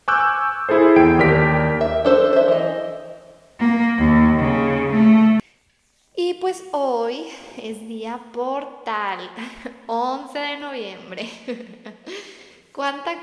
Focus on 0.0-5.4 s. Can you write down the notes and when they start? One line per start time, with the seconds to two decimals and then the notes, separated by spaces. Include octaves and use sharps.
0.08 G#5 C#6 D6 E6 F#6 G6
0.69 E4 G#4 A4 C5
0.96 E2 G5 D7
1.19 D#2 G4 A#4 D5 B6
1.81 E5
2.05 D4 A4 C5
2.33 C5 E5
2.48 E3 D#5
3.59 A#3
3.98 D#2
4.38 C#3
4.92 A3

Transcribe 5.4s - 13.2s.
Y pues hoy es día portal, 11 de noviembre. Cuánta